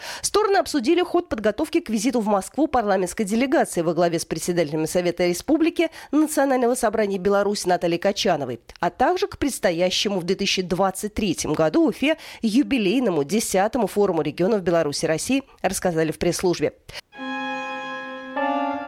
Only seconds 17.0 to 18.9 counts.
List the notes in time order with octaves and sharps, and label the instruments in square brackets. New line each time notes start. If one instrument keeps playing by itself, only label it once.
[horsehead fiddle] C4 [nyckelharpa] G#5
[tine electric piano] C#4 D5 A5 [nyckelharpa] D4 F5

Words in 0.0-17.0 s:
Стороны обсудили ход подготовки к визиту в Москву парламентской делегации во главе с председателем Совета Республики Национального собрания Беларуси Натальей Качановой, а также к предстоящему в 2023 году Уфе юбилейному 10-му форуму регионов Беларуси России, рассказали в пресс-службе.